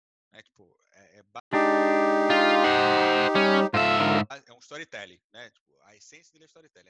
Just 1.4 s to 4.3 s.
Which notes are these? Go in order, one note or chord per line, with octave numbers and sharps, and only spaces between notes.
G#3 D4 D#4 G4
F4
C5 F#5
G3 C#4
G#2 F4 A4 E5
D3 F4 A#4